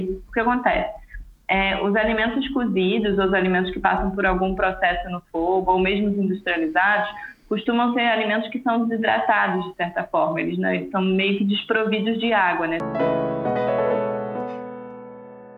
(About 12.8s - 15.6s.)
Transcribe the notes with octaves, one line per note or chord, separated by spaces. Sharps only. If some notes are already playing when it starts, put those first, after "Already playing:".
Already playing: C#2 C#3 E3 A3 C#4 A4 C#5
E5
C#2 C#3 E3 A3 C#4 B4 D#5
B2 G#3 B3 D#5 F#5
B4 D#5
C#5 E5
A4 C#5
B4
B2 G#3 B3 A4 C#5
B3